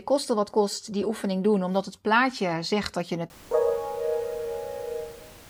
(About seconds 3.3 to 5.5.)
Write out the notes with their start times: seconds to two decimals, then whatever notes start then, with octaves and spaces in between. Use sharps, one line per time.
3.51 A#4 B4 C#5 D#5 G#5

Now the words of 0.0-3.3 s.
kosten wat kost die oefening doen omdat het plaatje zegt dat, je